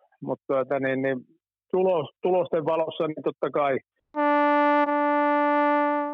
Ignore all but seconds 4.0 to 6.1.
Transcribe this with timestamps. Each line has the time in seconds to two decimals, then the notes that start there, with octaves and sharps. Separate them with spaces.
4.17 D4
4.87 D4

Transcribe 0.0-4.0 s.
mutta tuota, niin, niin tulos, tulosten valossa niin totta kai